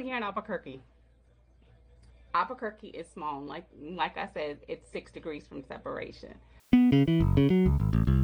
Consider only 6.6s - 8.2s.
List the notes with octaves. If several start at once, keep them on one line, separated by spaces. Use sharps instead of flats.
B3
C#3
E3
F#1
C#3
F#3
C#2
G#1
A1
C2